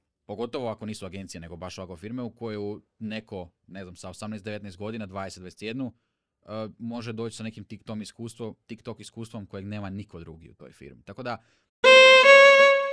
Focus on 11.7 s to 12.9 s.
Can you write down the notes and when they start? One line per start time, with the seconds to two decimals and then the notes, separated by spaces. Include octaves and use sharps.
11.85 C5
12.26 C#5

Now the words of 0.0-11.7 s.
pogotovo ako nisu agencije nego baš ovako firme u koju neko, ne znam, sa 18-19 godina, 20-21, uh, može doći sa nekim TikTok iskustvom, TikTok iskustvom kojeg nema niko drugi u toj firmi. Tako da,